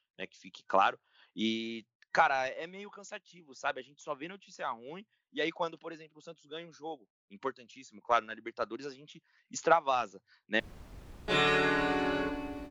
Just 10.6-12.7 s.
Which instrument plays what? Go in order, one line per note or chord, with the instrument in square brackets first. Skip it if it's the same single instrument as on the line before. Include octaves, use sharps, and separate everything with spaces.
[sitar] D3 F#3 G#3 [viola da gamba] C#4 D4 F#4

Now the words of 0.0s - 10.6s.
né, que fique claro. E, cara, é meio cansativo, sabe? A gente só vê notícia ruim, e aí quando, por exemplo, o Santos ganha um jogo, importantíssimo, claro, na Libertadores a gente extravasa, né?